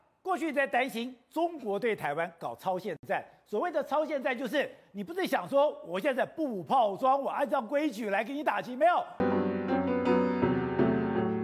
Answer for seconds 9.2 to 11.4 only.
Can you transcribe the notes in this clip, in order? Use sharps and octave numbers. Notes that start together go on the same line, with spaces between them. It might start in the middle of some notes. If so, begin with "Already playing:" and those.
Already playing: G2 F#3 B3 C4
G2 F#3
F#2 F#3 C4
B3
F#2 F#3 B3
E2 C3 F#3
E2 C3 F#3 A3
A2 F#3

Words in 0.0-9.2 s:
过去在担心中国对台湾搞超限战，所谓的超限战就是你不是想说我现在布炮装，我按照规矩来给你打击，没有。